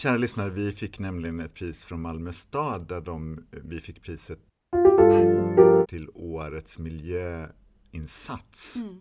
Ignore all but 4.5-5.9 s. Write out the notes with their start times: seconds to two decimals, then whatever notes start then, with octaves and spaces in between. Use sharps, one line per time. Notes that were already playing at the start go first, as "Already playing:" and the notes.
4.73 F4
4.85 G4
4.98 G2 F4 A4
5.18 F3
5.37 F3
5.57 F3 G4 A#4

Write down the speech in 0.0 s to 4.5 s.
Kära lyssnare, vi fick nämligen ett pris från Malmö stad där de, vi fick priset